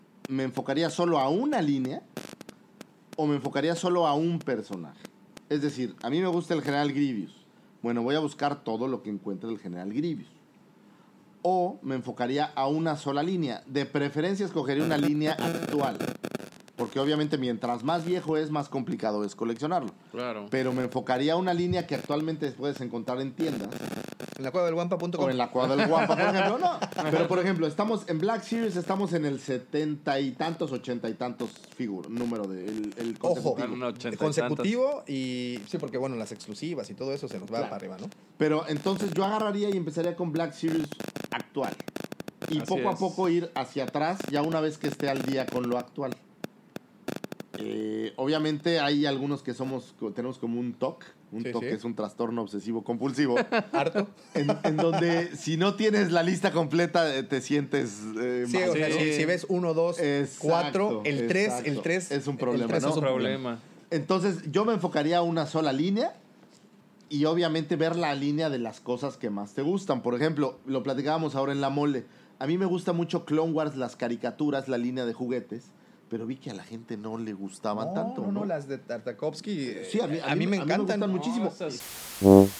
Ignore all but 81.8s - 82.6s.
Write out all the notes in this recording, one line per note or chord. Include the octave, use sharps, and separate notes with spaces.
G2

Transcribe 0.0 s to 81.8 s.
me enfocaría solo a una línea o me enfocaría solo a un personaje. Es decir, a mí me gusta el general Grievous. Bueno, voy a buscar todo lo que encuentre el general Grievous. O me enfocaría a una sola línea. De preferencia escogería una línea actual. Porque obviamente mientras más viejo es, más complicado es coleccionarlo. Claro. Pero me enfocaría a una línea que actualmente puedes encontrar en tiendas. En la cueva del Wampa.com. O en la cuadra del guapa, por ejemplo. No. Pero por ejemplo, estamos en Black Series, estamos en el setenta y tantos, ochenta y tantos figuras. Número de el, el Ojo, consecutivo. y consecutivo y, sí, porque bueno, las exclusivas y todo eso se nos va Claro. para arriba, ¿no? Pero entonces yo agarraría y empezaría con Black Series actual. Y Así poco a poco ir hacia atrás, ya una vez que esté al día con lo actual. Eh, obviamente hay algunos que somos, tenemos como un TOC. Un Sí, TOC sí. es un trastorno obsesivo compulsivo. Harto. en, en donde si no tienes la lista completa eh, te sientes eh, Sí, mal. o sea, si, si ves 1, 2, Exacto, 4, el 3, exacto. el 3 Es un problema, ¿no? es un problema. Entonces yo me enfocaría a una sola línea y obviamente ver la línea de las cosas que más te gustan. Por ejemplo, lo platicábamos ahora en la mole. A mí me gusta mucho Clone Wars, las caricaturas, la línea de juguetes, pero vi que a la gente no le gustaban No, tanto. no, ¿no? no, las de Tartakovsky. eh, Sí, a mí, a mí- me a mí encantan gustan muchísimo,